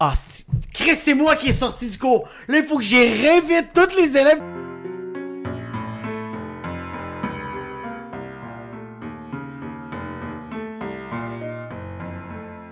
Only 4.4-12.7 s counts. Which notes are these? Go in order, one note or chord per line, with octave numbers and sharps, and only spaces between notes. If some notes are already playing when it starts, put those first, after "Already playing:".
Already playing: F2 F3
C3
F#3
C#4
A#1
A2
A3
F1
F2
F1
C#2
C3
A#3
C2
A#2
A3
D#2
C#3
D#2
F1
D#2
A3
C2
A#2
D#4
F#1
F2
A3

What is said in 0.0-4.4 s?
Ah, c'est- Chris, c'est moi qui est sorti du cours. Là, il faut que j'y réinvite tous les élèves.